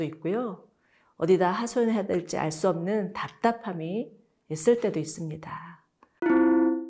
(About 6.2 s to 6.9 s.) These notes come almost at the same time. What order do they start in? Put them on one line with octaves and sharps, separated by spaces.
F4 E4 C4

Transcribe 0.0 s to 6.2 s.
있고요. 어디다 하소연해야 될지 알수 없는 답답함이 있을 때도 있습니다.